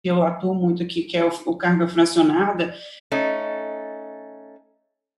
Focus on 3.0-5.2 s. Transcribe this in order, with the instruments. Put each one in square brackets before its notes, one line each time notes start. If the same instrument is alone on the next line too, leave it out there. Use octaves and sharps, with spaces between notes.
[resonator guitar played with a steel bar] A3 C#4 D#4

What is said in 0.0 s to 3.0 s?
que eu atuo muito aqui, que é o, o carga fracionada,